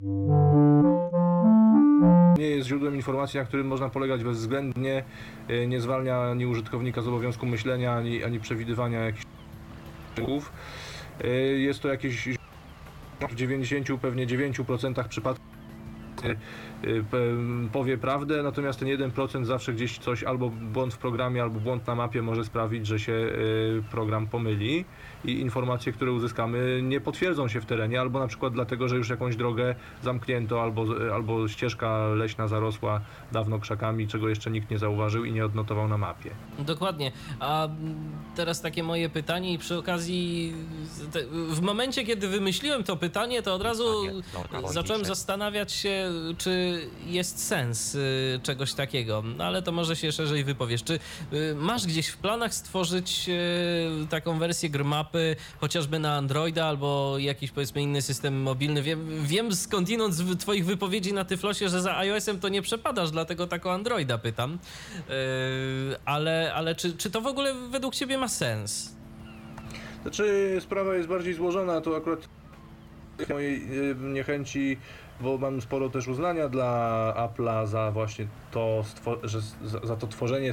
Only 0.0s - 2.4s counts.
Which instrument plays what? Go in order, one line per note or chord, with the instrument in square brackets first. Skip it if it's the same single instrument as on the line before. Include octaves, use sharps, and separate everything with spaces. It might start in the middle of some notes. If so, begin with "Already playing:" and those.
Already playing: [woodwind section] G2
D3
D4
F3
F3
A3
D4
F3